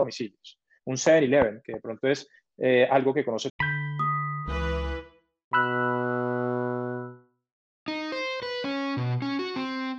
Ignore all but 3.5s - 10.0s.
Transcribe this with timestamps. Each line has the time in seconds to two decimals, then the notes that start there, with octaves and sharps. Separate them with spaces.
3.60 D3 B5 G6
3.99 D#6
4.47 C#2 E3 B4
5.53 B2 B5 E6 F#6
7.88 D#4
8.12 C5
8.42 B4
8.64 C#4
8.97 B2
9.22 C#4
9.39 F#4
9.56 C4